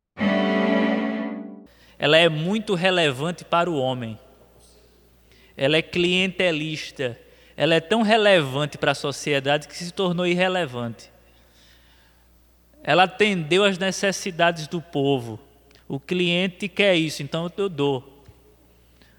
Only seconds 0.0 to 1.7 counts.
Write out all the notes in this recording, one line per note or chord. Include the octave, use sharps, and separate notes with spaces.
G3 A3 B3 C#4 D4